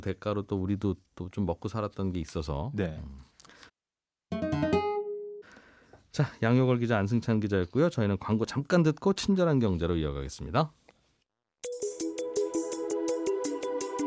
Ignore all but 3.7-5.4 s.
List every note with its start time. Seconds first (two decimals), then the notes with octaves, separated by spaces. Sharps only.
4.32 A3
4.42 D#4
4.52 D3
4.62 D#4
4.73 G#4